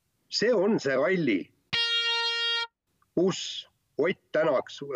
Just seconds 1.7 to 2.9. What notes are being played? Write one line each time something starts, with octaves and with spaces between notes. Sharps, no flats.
A#4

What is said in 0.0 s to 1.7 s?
see on see ralli,